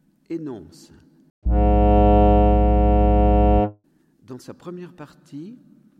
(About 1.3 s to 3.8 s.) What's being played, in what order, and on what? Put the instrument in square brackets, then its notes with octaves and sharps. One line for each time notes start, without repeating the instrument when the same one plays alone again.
[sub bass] A#1 [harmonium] G#2